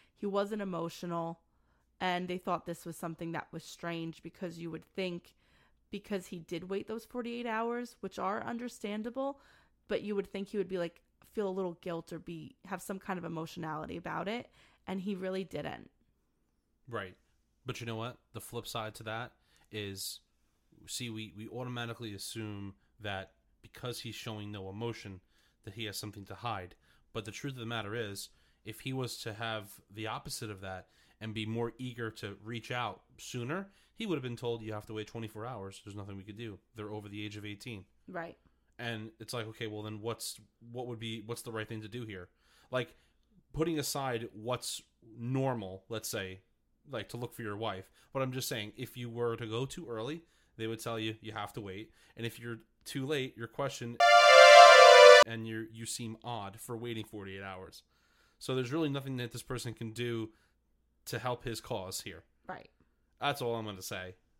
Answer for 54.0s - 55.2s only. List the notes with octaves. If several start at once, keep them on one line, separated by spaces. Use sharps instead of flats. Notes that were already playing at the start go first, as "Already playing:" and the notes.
Already playing: D5 F5
C5 E5
B4 D5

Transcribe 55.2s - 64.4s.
and you you seem odd for waiting 48 hours so there's really nothing that this person can do to help his cause here Right. that's all i'm going to say